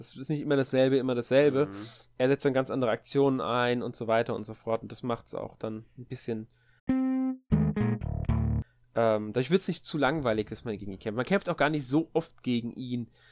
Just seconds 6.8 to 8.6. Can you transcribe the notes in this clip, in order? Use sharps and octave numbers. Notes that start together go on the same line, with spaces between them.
C4
D#2 D#3 G#3 A3
A#2 G#3
D1
D2 A2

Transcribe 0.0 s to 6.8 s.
Es ist nicht immer dasselbe, immer dasselbe. Mhm. Er setzt dann ganz andere Aktionen ein und so weiter und so fort. Und das macht es auch dann ein bisschen.